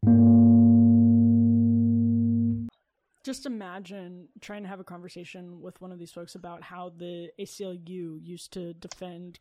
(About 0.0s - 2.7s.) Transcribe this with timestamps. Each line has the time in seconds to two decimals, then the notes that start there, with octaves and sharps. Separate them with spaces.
0.03 G#2 A#3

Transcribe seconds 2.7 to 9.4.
just imagine trying to have a conversation with one of these folks about how the ACLU used to defend